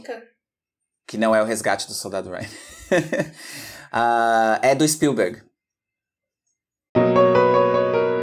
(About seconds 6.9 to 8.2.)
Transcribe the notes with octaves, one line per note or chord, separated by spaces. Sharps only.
B2 F#3 A#3 D#5
C#5
B4
C#5
C#5
A#4